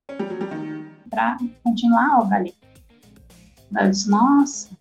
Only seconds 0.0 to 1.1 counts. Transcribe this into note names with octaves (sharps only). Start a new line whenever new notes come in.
C#4
G3
F#3
G3
D#3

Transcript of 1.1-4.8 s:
Para continuar a obra ali. eu disse: nossa.